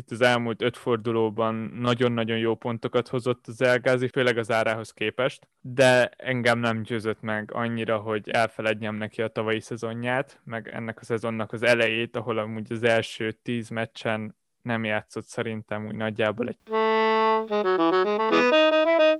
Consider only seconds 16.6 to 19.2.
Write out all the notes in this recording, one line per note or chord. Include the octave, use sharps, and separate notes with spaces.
A3
G#3
F#3
E3
F#3
G#3
A3
E3 G#3 B3
D#4
D#4
E4
D#4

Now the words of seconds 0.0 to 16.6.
Itt az elmúlt öt fordulóban nagyon-nagyon jó pontokat hozott az Elgázi, főleg az árához képest, de engem nem győzött meg annyira, hogy elfeledjem neki a tavalyi szezonját, meg ennek a szezonnak az elejét, ahol amúgy az első tíz meccsen nem játszott szerintem úgy nagyjából egy